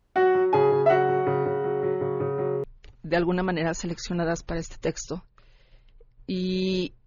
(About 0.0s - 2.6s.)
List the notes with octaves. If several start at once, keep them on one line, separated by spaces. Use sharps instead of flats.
F#3 F#4 F#5
F#3
C#3 G#4 G#5
C#3
E5
F#3 F#4 F#5
F#3
C#3
C#3
F#3
F#3
C#3
C#3
F#3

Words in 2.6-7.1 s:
de alguna manera seleccionadas para este texto. Y,